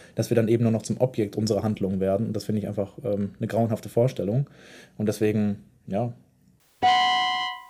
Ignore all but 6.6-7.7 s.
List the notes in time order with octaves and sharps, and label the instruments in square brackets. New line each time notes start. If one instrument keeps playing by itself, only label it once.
[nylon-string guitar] F#5 [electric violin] B5 C6